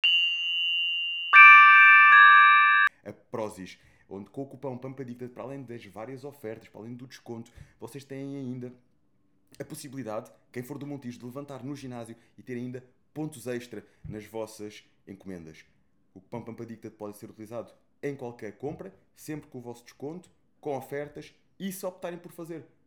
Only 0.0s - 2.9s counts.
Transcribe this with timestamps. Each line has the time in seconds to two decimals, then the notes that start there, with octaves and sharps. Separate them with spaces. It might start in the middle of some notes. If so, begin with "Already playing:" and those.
0.04 F7 F#7
1.33 D6 G6 A6 C#7 D7 E7
2.12 G#6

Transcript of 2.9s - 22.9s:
a Prozis, onde com o cupom PAMPADICTED, para além das várias ofertas, para além do desconto, vocês têm ainda a possibilidade, quem for do Montijo, de levantar no ginásio e ter ainda pontos extra nas vossas encomendas. O Pão Pampadicta pode ser utilizado em qualquer compra, sempre com o vosso desconto, com ofertas e se optarem por fazer